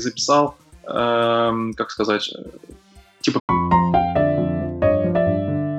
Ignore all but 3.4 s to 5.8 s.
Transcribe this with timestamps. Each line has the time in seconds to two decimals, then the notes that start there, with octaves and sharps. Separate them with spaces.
3.49 F2 B5 C#6
3.71 F3 A#5 C6
3.94 F2 F5 G5
4.15 D3 D5 E5
4.38 F2
4.60 F3
4.82 G2 C#5 D#5
5.04 F3
5.15 D5 E5
5.26 G2
5.48 D3